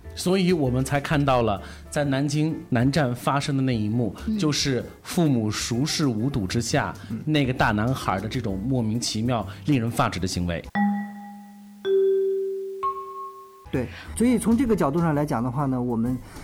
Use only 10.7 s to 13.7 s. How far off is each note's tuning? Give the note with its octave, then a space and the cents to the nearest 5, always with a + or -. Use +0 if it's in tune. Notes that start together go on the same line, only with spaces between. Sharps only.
G#3 -35
G4 -20
C#6 -35